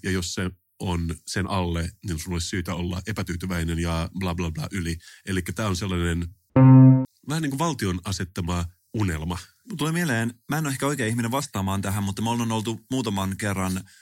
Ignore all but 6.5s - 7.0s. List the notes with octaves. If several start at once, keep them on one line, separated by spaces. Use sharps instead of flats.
C3